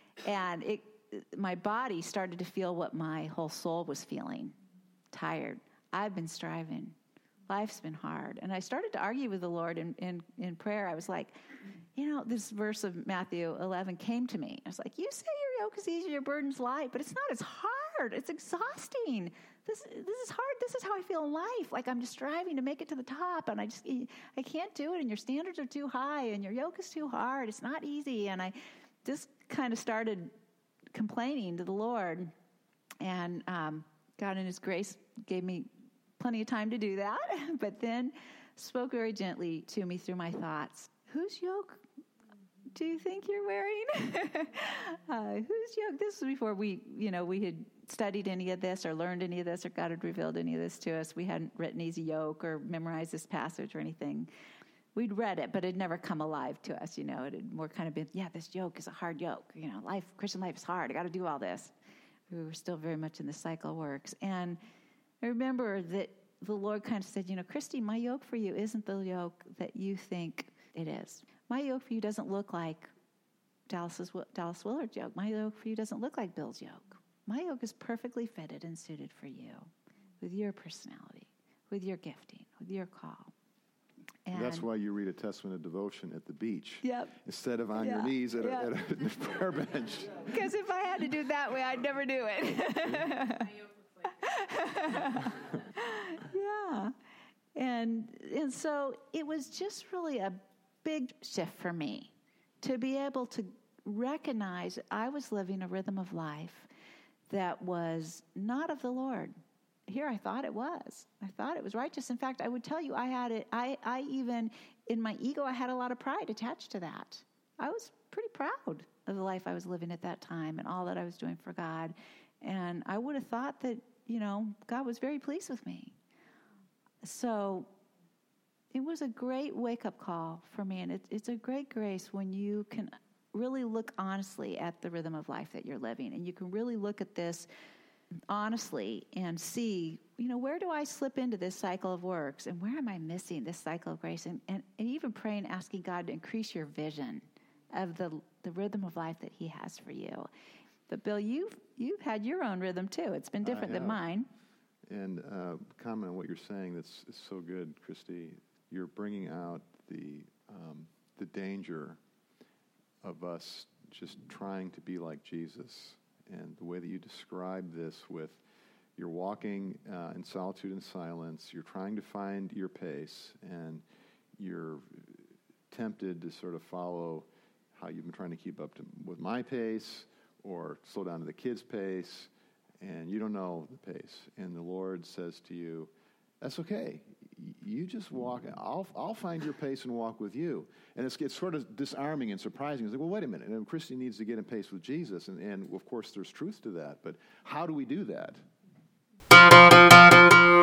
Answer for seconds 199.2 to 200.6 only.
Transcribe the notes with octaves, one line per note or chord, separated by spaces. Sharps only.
F3
F3
F3
F3
F3
F3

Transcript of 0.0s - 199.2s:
and it my body started to feel what my whole soul was feeling tired. I've been striving. Life's been hard. And I started to argue with the Lord in, in, in prayer. I was like, you know, this verse of Matthew 11 came to me. I was like, you say yoke is easy, your burden's light, but it's not. It's hard. It's exhausting this this is hard. This is how I feel in life. Like I'm just striving to make it to the top, and I just I can't do it. And your standards are too high, and your yoke is too hard. It's not easy. And I just kind of started complaining to the Lord, and um, God in His grace gave me plenty of time to do that. but then spoke very gently to me through my thoughts. Whose yoke do you think you're wearing? uh, whose yoke? This was before we, you know, we had studied any of this or learned any of this or God had revealed any of this to us. We hadn't written Easy Yoke or memorized this passage or anything. We'd read it, but it had never come alive to us, you know. It had more kind of been, yeah, this yoke is a hard yoke. You know, life, Christian life is hard. I got to do all this. We were still very much in the cycle works. And I remember that the Lord kind of said, you know, Christy, my yoke for you isn't the yoke that you think it is. My yoke for you doesn't look like Dallas's, Dallas Willard's yoke. My yoke for you doesn't look like Bill's yoke. My yoke is perfectly fitted and suited for you with your personality, with your gifting, with your call. And That's why you read a Testament of devotion at the beach. Yep. Instead of on yeah. your knees at, yep. a, at a prayer bench. Because if I had to do it that way, I'd never do it. yeah. And and so it was just really a big shift for me to be able to recognize I was living a rhythm of life that was not of the Lord. Here I thought it was. I thought it was righteous. In fact, I would tell you I had it I, I even in my ego I had a lot of pride attached to that. I was pretty proud of the life I was living at that time and all that I was doing for God. And I would have thought that, you know, God was very pleased with me. So it was a great wake up call for me. And it, it's a great grace when you can really look honestly at the rhythm of life that you're living. And you can really look at this honestly and see, you know, where do I slip into this cycle of works and where am I missing this cycle of grace? And, and, and even praying, asking God to increase your vision of the, the rhythm of life that He has for you. But Bill, you've, you've had your own rhythm too. It's been different than mine. And uh, comment on what you're saying that's so good, Christy. You're bringing out the, um, the danger of us just trying to be like Jesus. And the way that you describe this with you're walking uh, in solitude and silence, you're trying to find your pace, and you're tempted to sort of follow how you've been trying to keep up to, with my pace or slow down to the kids' pace, and you don't know the pace. And the Lord says to you, that's okay. You just walk. I'll, I'll find your pace and walk with you. And it's, it's sort of disarming and surprising. It's like, well, wait a minute. And Christy needs to get in pace with Jesus. And, and of course, there's truth to that. But how do we do that?